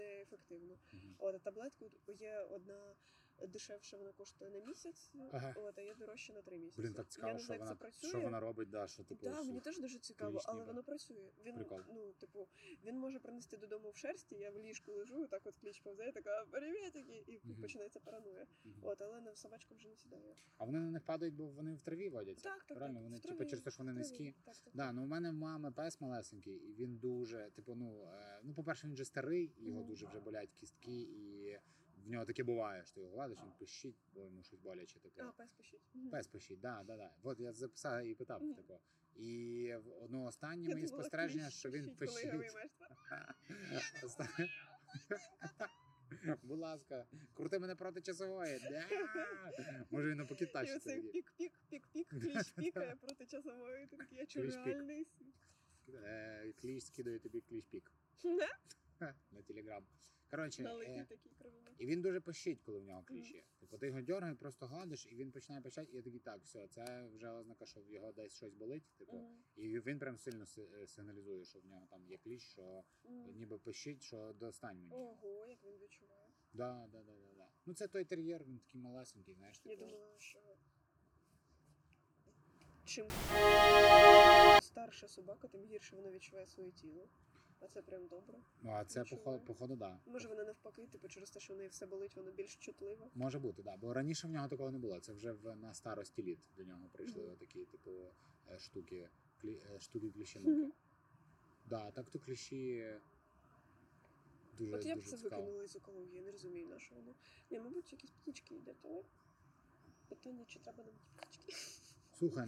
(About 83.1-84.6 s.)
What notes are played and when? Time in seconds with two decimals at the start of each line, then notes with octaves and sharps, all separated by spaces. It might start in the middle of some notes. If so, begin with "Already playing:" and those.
83.33 F4 G#4 D#5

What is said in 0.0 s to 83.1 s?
неефективно. Мгм. От а таблетку є одна дешевша, вона коштує на місяць, Ага. от, а є дорожча на три місяці. Блін, так я цікаво, не що знаю, вона, це працює. що вона робить, да, що типу. Так, що- мені теж дуже цікаво, але ніби. воно працює. Він Прикол. ну, типу, він може принести додому в шерсті. Я в ліжку лежу, так от кліч повзає, така привітики, і Мгм. починається параноя. Мгм. От, але на собачку вже не сідає. А вони на них падають, бо вони в траві водяться. Так, так, Правильно, так. вони в типу через те, що вони траві. низькі. Так, так. Да, ну у мене в мами пес малесенький, і він дуже, типу, ну, е, ну, по-перше, він вже старий, його Мгм. дуже вже болять кістки, і в нього таке буває, що його гладиш, він пищить, бо йому щось боляче. Типу. А, пес. Мгм. Пес пищить, да, да, да. От я записав і питав, Мгм. типу. І ну, останні Я мої спостереження, що він пищить, пищить. Будь ласка, крути мене проти часової. Може він тащиться. оцей такий. пік-пік, пік-пік, кліч пікає проти часової. Такий, я світ. Е, скидає тобі кліщ-пік. Не? На телеграм. Коротше, е, і він дуже пищить, коли в нього кліщі. Типу, ти його дьоргай, просто гладиш, і він починає пищати, і я такий, так, все, це вже ознака, що в його десь щось болить. Типу, Мгм. і він прям сильно си- е, сигналізує, що в нього там є кліщ, що Мгм. ніби пищить, що достань мені. Ого, як він відчуває. Да, да, да, да, да. Ну це той тер'єр, він такий малесенький, знаєш, Я типу. думала, що чим